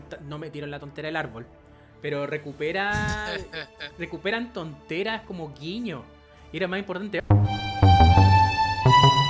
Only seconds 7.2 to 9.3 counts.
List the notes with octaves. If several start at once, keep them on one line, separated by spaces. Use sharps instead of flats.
G#2
G5
G2 G5
F2
E2
F2
G2 A5
C3 B5
C#3